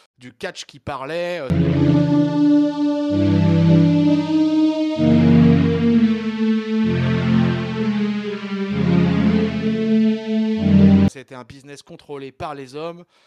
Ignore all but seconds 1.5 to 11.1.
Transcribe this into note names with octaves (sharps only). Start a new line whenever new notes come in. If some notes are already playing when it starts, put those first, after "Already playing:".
Already playing: F2 C#3 E3
D4
G2 E3
D#4
F#2 C#3 E3 A#3
A3
F2 C3 F3
G#3
G3
F2 C#3 F3 G#3
A3
F#2 D#3 G3